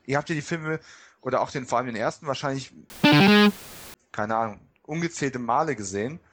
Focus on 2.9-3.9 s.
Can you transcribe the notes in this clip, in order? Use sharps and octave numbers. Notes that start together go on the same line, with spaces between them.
D4
D3
G3
G#3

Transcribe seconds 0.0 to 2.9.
Ihr habt ja die Filme oder auch den vor allem den ersten wahrscheinlich,